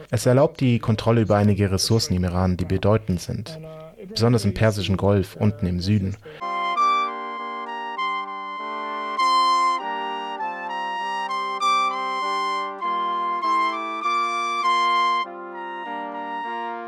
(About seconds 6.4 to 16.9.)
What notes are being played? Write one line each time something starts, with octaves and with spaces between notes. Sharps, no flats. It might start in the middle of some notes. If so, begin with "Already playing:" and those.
Already playing: G3 C4 F4 C6
A#3 D4 G4 D6
C6
A#3 D4 G4
A#5
G3 D4 G4 C6
C6
A3 D4 G4
C4 F4 C6
G3 A#3 D4 G4 A#5
G3 C4 F4 A5
A#5
G3 C4 G4
C6
G3 C4 G4 D6
C6
G3 D4 G4
G3 A#3 F4 C6
A3 E4 G4 C6
D6
A#3 F4 D6
A#3 F4 C6
G3 C4 F4
A#5
G3 A#3 D4
A#5
A#3 F4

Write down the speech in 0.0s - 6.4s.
Es erlaubt die Kontrolle über einige Ressourcen im Iran, die bedeutend sind, besonders im Persischen Golf unten im Süden.